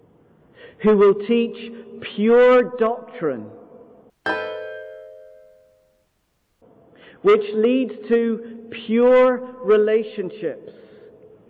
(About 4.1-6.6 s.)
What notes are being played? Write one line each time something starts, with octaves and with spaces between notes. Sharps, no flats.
A4 B4 C5 D#5 G6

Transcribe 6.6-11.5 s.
which leads to pure relationships